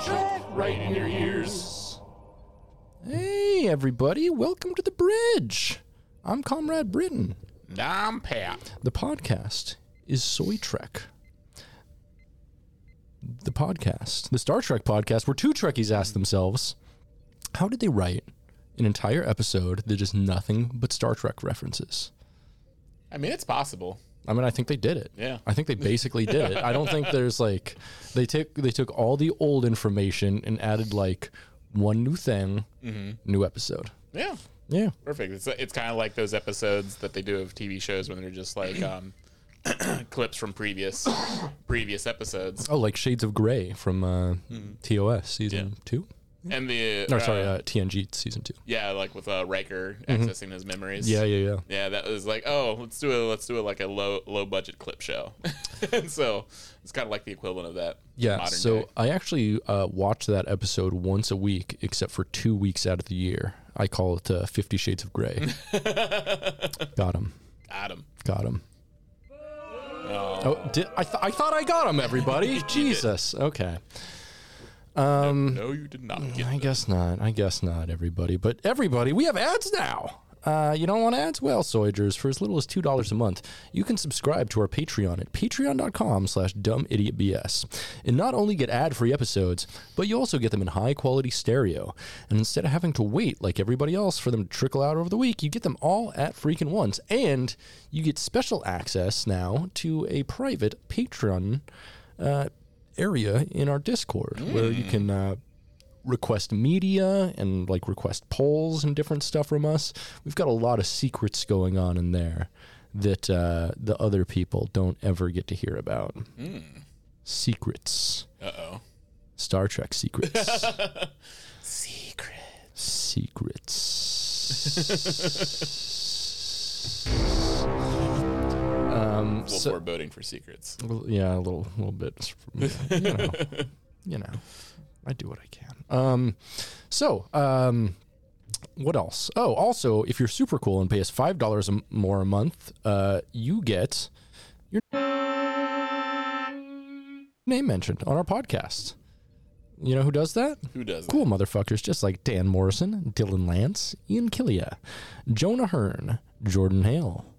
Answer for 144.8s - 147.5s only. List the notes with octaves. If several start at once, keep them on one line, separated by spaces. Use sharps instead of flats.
C4 C#4 A4 A6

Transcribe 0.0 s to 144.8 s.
Trek right in your ears. Hey, everybody, welcome to the bridge. I'm Comrade Britain. I'm Pat. The podcast is Soy Trek. The podcast, the Star Trek podcast, where two Trekkies ask themselves, how did they write an entire episode that is nothing but Star Trek references? I mean, it's possible. I mean, I think they did it. Yeah. I think they basically did it. I don't think there's like they took they took all the old information and added like one new thing, new episode. Yeah. Yeah. Perfect. It's, it's kind of like those episodes that they do of TV shows when they're just like um, clips from previous previous episodes. Oh, like Shades of Grey from uh, TOS season Yeah. two. And the No, uh, sorry, uh, TNG season two. yeah, like with uh, Riker accessing his memories. Yeah, yeah, yeah. Yeah, that was like, oh, let's do a let's do a like a low low budget clip show, and so it's kind of like the equivalent of that. Yeah, so day. I actually uh, watch that episode once a week, except for two weeks out of the year. I call it uh, Fifty Shades of Grey. got him. got him. Got him. Oh, did, I, th- I thought I got him, everybody. Jesus. Okay. No, you did not get. I guess not. I guess not, everybody. But everybody, we have ads now. Uh, you don't want ads? Well, Soyagers, for as little as $2 a month, you can subscribe to our Patreon at patreon.com slash dumbidiotbs and not only get ad-free episodes, but you also get them in high-quality stereo. And instead of having to wait like everybody else for them to trickle out over the week, you get them all at freaking once. And you get special access now to a private Patreon uh, area in our Discord where you can uh, request media and like request polls and different stuff from us. We've got a lot of secrets going on in there that uh, the other people don't ever get to hear about. Secrets. Uh oh. Star Trek secrets. secrets. secrets. um, A little so- foreboding for secrets. Yeah, a little, little bit. You know, you know, I do what I can. Um, so, um, what else? Oh, also, if you're super cool and pay us five dollars more a month, uh, you get your